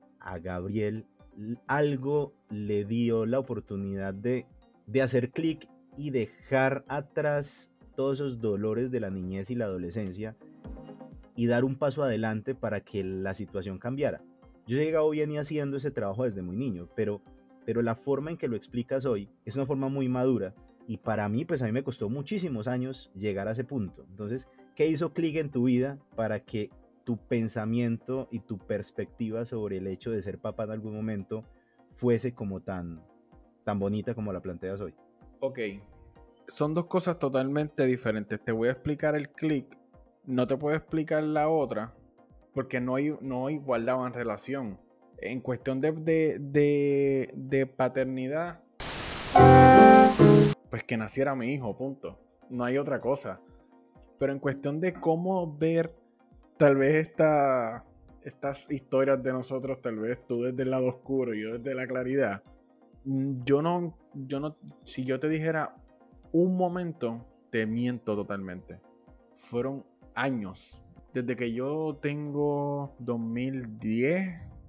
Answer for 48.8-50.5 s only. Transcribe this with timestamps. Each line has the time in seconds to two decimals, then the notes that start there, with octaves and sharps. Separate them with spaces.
49.35 F1 C4 G4 F#5
49.73 G3 A3
50.19 D3 E3 G#3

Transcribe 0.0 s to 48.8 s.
a Gabriel algo le dio la oportunidad de, hacer clic y dejar atrás todos esos dolores de la niñez y la adolescencia y dar un paso adelante para que la situación cambiara. Yo he llegado bien y haciendo ese trabajo desde muy niño, pero, pero la forma en que lo explicas hoy es una forma muy madura y para mí, pues a mí me costó muchísimos años llegar a ese punto. Entonces, ¿qué hizo clic en tu vida para que tu pensamiento y tu perspectiva sobre el hecho de ser papá en algún momento fuese como tan, tan bonita como la planteas hoy. Ok, son dos cosas totalmente diferentes. Te voy a explicar el clic, no te puedo explicar la otra, porque no hay, no en relación. En cuestión de, de, de paternidad,